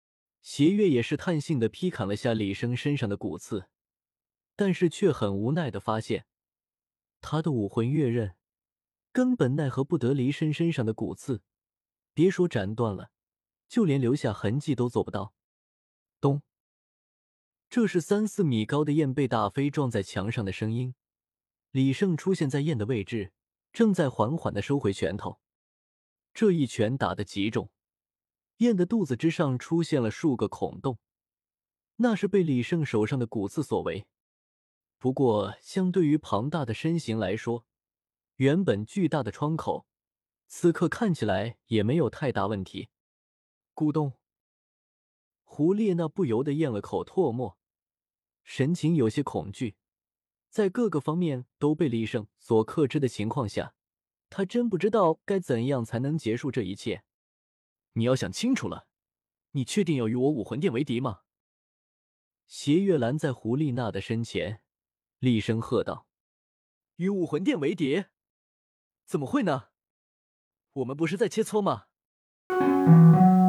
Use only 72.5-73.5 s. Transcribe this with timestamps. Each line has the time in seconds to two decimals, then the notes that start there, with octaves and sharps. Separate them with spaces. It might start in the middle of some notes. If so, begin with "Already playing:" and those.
Already playing: F#4
72.60 C#4
72.86 E3
73.13 F#3